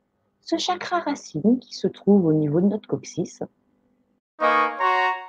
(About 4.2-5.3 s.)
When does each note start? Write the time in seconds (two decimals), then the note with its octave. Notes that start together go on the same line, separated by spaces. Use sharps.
4.41 A#3 D#4 B4 D#5 G#5 C#6
4.80 F#4 C#5 A#5 C6 C#6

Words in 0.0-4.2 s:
Ce chakra racine qui se trouve au niveau de notre coccyx.